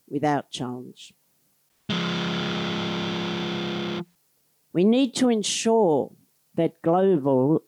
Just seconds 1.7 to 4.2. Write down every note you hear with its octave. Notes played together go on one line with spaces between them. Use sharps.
F3 G#3